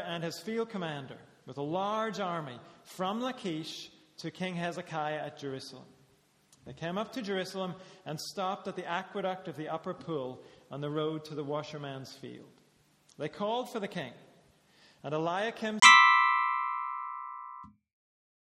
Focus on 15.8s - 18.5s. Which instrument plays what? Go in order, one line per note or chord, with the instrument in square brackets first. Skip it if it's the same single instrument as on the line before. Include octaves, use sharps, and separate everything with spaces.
[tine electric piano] B5 C6 D6 E6 B6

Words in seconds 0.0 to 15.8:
and his field commander with a large army from Lachish to King Hezekiah at Jerusalem. They came up to Jerusalem and stopped at the aqueduct of the upper pool on the road to the washerman's field. They called for the king. And Eliakim,